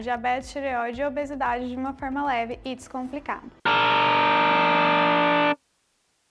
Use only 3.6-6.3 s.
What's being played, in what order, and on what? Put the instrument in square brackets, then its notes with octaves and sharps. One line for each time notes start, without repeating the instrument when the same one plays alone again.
[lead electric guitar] D4 A#4